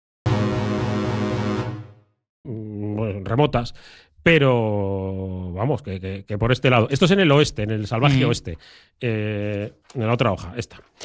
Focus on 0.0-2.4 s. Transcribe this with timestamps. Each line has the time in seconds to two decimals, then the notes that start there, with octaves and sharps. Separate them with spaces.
0.26 G#2 B2